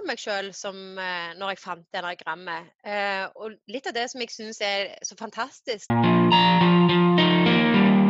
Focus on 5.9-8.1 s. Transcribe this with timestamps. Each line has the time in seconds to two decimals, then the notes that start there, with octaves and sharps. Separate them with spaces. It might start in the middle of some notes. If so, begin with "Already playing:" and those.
Already playing: A#2 G#5
6.04 F3
6.32 F3 A#5
6.61 F3
6.89 F3
7.18 D#4
7.46 A#3
7.74 G3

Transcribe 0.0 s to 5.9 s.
om meg sjøl som eh, når jeg fant enagrammet. Eh, og litt av det som jeg syns er så fantastisk,